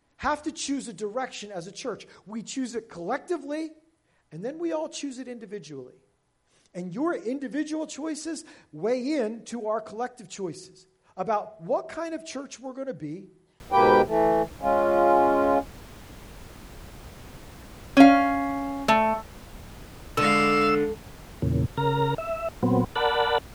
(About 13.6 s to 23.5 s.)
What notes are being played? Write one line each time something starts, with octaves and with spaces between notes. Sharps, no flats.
G#2 B2 A#3 G4 B4 G5
E3 A3
G#3 C#4 F4
C#4 F5
A3
D3 G#3 F5 E6
E2 A#2 C#3
C#3 A#4 A#5
E5
A#2 F#3 B3 C4
A#4 D5 F#5 A5 B5